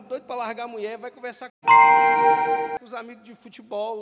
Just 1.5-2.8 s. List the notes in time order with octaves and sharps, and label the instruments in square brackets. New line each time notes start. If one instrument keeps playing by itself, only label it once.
[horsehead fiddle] A#4 G5 [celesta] A#5 C6 C7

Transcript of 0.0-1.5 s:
doido para largar a mulher, vai conversar